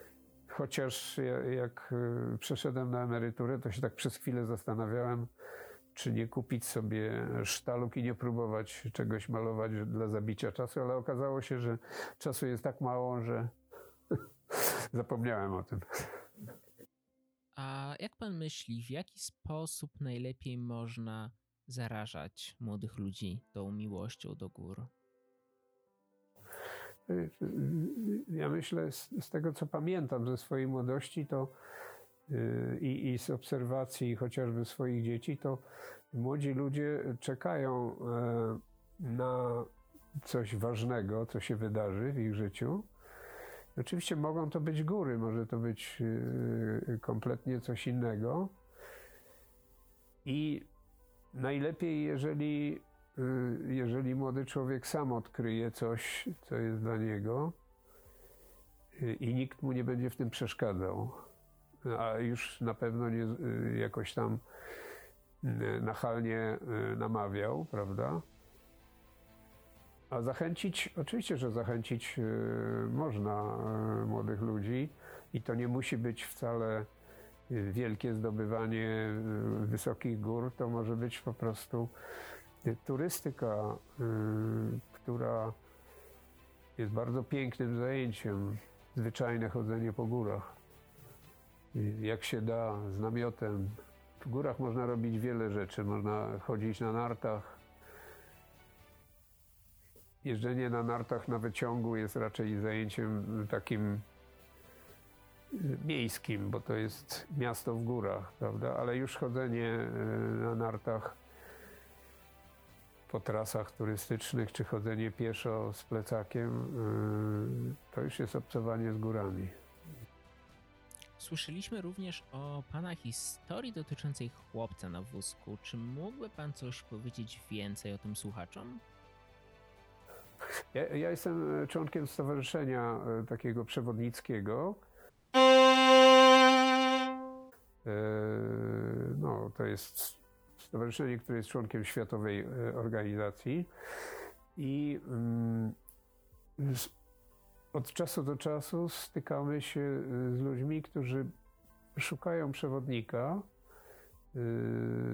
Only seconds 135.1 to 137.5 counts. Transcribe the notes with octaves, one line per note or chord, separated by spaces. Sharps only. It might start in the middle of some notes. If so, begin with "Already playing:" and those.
C4 C5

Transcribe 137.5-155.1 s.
E, no, to jest stowarzyszenie, które jest członkiem światowej organizacji i mm, od czasu do czasu stykamy się e, z ludźmi, którzy szukają przewodnika